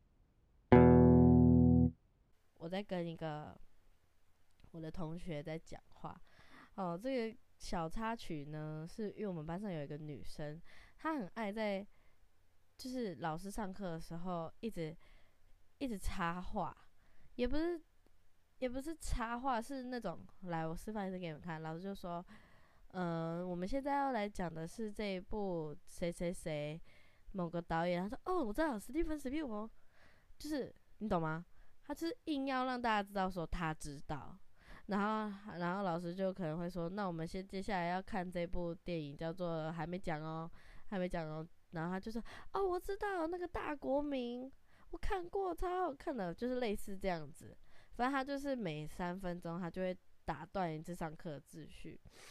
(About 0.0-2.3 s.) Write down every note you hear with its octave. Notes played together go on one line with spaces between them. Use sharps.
E2 B2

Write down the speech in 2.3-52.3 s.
我在跟一个我的同学在讲话。哦，这个小插曲呢，是因为我们班上有一个女生，她很爱在就是老师上课的时候一直一直插话，也不是也不是插话，是那种来我示范一次给你们看。老师就说：“嗯，我们现在要来讲的是这一部谁谁谁某个导演。”他说：“哦，我知道史蒂芬史蒂夫，就是。”你懂吗？他就是硬要让大家知道说他知道，然后然后老师就可能会说，那我们先接下来要看这部电影叫做还没讲哦，还没讲哦，然后他就说哦，我知道那个大国民，我看过，超好看的，就是类似这样子，反正他就是每三分钟他就会打断一次上课的秩序。